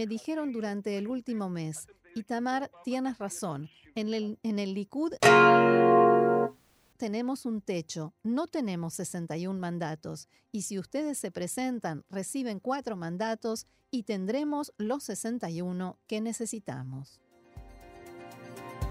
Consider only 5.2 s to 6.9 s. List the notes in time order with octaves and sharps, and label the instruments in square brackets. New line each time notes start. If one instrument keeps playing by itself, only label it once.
[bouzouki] C#3 F#3 A#3 F4